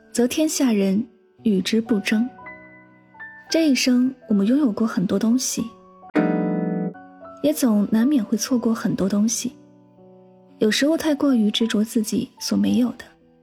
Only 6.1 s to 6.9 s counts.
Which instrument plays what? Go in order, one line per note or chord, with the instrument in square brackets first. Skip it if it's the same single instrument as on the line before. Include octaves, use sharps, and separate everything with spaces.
[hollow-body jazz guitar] F3 G3 A3 B3 D4 D#4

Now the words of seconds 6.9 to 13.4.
也总难免会错过很多东西。有时候太过于执着自己所没有的，